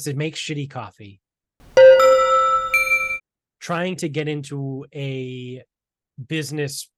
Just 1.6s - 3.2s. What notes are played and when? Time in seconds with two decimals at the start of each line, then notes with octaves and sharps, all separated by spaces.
1.77 C5
2.00 E6
2.74 D7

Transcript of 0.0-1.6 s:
that makes shitty coffee,